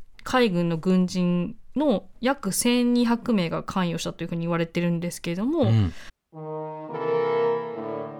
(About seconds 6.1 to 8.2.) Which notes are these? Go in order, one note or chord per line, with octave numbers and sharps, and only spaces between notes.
D#3
C3 E3 A#3 A4 A#4
A2 D3